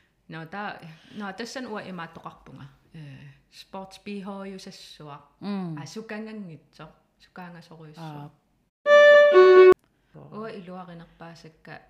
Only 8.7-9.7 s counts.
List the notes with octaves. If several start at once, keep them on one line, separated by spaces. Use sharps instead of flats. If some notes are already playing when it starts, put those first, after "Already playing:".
D5
F#4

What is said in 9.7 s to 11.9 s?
уа илуаринерпаасакка